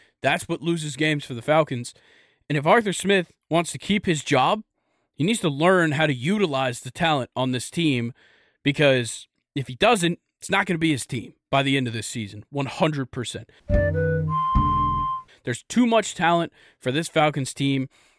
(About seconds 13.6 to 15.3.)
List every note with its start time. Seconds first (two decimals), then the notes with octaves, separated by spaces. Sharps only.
13.70 F#2 D#3 D5
13.94 B4
14.29 C6
14.55 E1 D3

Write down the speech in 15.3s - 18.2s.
There's too much talent for this Falcons team,